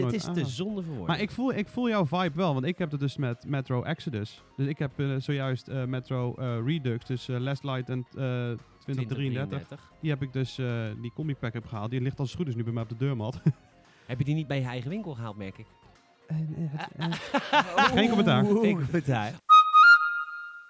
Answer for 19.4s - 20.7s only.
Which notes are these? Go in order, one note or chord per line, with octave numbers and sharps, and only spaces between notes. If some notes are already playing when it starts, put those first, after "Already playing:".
D#6
D#6
F6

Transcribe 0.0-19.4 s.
Het is te zonde voor. Maar ik voel, ik voel jouw vibe wel, want ik heb het dus met Metro Exodus. Dus ik heb eh, zojuist eh, Metro Redux, dus Last Light en eh 2033. Die heb ik dus, die combi pack heb gehaald. Die ligt als het goed is nu bij mij op de deurmat. Heb je die niet bij je eigen winkel gehaald, merk ik? Geen commentaar. Geen commentaar.